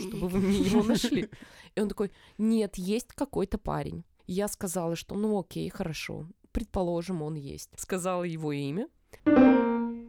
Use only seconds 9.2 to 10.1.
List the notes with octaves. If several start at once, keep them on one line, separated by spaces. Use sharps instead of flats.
D4
C4
A#3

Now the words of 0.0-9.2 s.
чтобы вы мне его нашли. И он такой, нет, есть какой-то парень. Я сказала, что ну окей, хорошо, предположим, он есть. Сказала его имя,